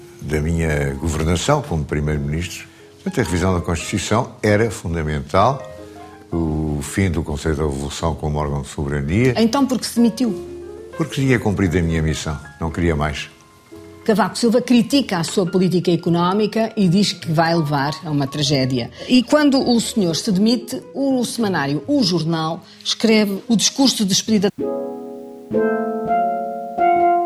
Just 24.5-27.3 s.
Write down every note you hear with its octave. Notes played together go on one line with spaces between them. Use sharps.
B3 C#4 E4 G#4
A3 A#3 E4 A4 C5
F#3 F5
F4 F5 F#5
F4 F5